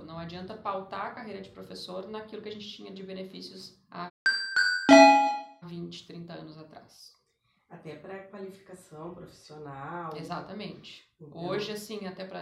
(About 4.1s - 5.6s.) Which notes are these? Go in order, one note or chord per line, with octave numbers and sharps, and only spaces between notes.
G6
F#6 G6
C#4 E5 G#5